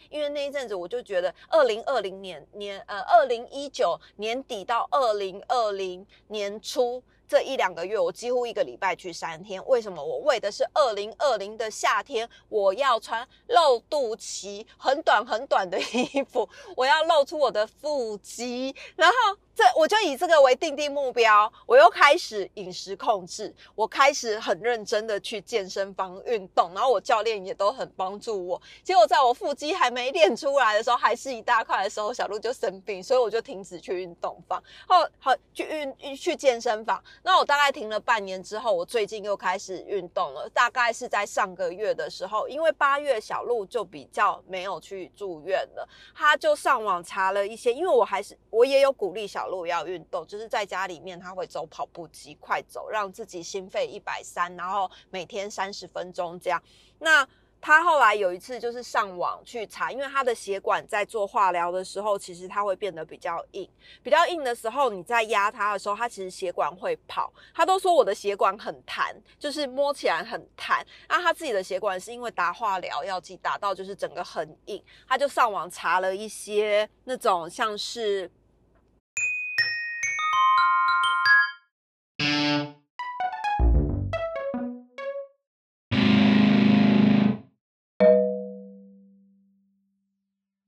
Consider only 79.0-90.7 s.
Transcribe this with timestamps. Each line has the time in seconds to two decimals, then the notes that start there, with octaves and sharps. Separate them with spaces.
79.17 D#7
79.58 A#6
80.03 C#7
80.19 D#6
80.33 C6
80.58 F6
80.88 F6
81.04 G7
81.26 G#6
82.20 D3
82.99 B5
83.20 F#5
83.33 A5
83.44 G#5
83.60 A#1
83.74 D2
83.89 G1
84.13 E5
84.36 C#5
84.54 B3
84.98 C#5
85.93 G#2 C3
88.00 G3 B4 D#5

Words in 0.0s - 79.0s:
因为那一阵子我就觉得，二零二零年年呃，二零一九年底到二零二零年初这一两个月，我几乎一个礼拜去三天。为什么？我为的是二零二零的夏天，我要穿露肚脐很短很短的衣服，我要露出我的腹肌，然后。这我就以这个为定定目标，我又开始饮食控制，我开始很认真的去健身房运动，然后我教练也都很帮助我。结果在我腹肌还没练出来的时候，还是一大块的时候，小鹿就生病，所以我就停止去运动房，后好去运去健身房。那我大概停了半年之后，我最近又开始运动了，大概是在上个月的时候，因为八月小鹿就比较没有去住院了，他就上网查了一些，因为我还是我也有鼓励小。路要运动，就是在家里面他会走跑步机，快走，让自己心肺一百三，然后每天三十分钟这样。那他后来有一次就是上网去查，因为他的血管在做化疗的时候，其实它会变得比较硬，比较硬的时候，你在压它的时候，它其实血管会跑。他都说我的血管很弹，就是摸起来很弹。那他自己的血管是因为打化疗药剂打到就是整个很硬，他就上网查了一些那种像是。